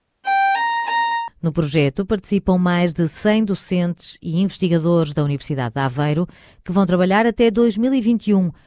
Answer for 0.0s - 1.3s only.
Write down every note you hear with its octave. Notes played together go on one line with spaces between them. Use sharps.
G5
A#5
A#5